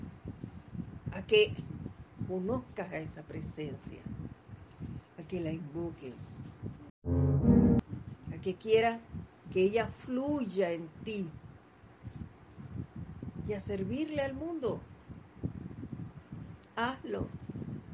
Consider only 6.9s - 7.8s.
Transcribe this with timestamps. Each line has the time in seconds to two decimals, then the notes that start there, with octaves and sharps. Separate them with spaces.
7.07 F2 C#3
7.42 B1 E2 G2 A#2 D#3 A#3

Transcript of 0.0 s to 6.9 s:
A que conozcas a esa presencia. A que la invoques.